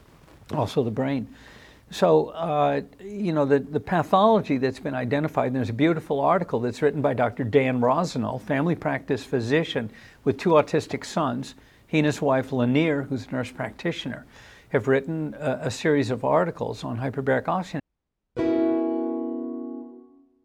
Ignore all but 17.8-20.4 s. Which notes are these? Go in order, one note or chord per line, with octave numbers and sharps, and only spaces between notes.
B3 C#4 E4 F#4 A#4 B4